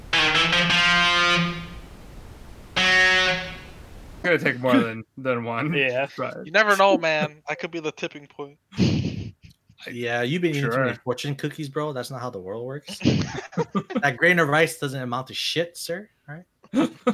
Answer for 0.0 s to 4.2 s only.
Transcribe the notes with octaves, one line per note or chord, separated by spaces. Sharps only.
E3
D#3
E3
F3
F3
F#3